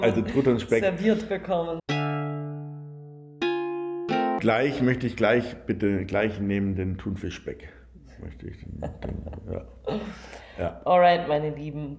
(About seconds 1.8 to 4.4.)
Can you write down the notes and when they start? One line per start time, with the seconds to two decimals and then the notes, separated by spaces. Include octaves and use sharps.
1.89 D3 E5 F5 G#5
3.42 F4 G#5
4.09 A3 C4 A#4